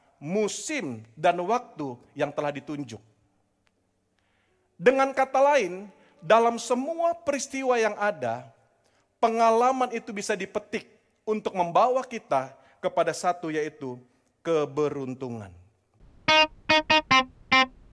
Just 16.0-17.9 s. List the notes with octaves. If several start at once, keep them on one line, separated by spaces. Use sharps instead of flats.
D#4
D#4
D#4
C4
C4